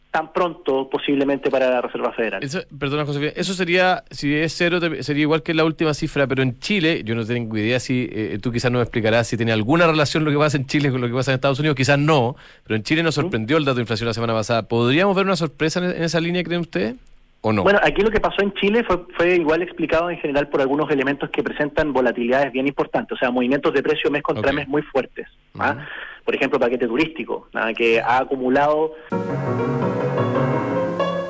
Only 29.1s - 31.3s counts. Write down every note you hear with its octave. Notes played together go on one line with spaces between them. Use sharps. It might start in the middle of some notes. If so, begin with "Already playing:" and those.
F#3 A#4
C#2
B2
A#4
C#2
F#3 B4
C#2 B4
B2 C#5
C#2 C5
G#2
F3
C5
F3
C#5